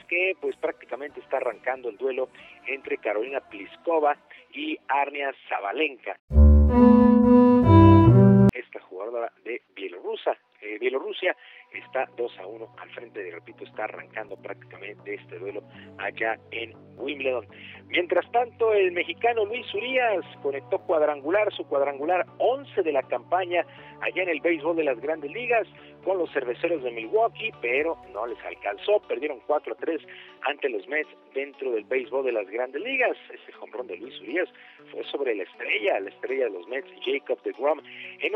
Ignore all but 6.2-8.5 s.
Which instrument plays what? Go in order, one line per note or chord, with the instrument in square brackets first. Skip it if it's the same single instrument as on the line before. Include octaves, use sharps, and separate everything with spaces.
[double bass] D2
A3 B3
B3
G2 E4
B2 G3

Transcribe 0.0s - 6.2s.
que pues prácticamente está arrancando el duelo entre Carolina Pliskova y Arnia Zabalenka,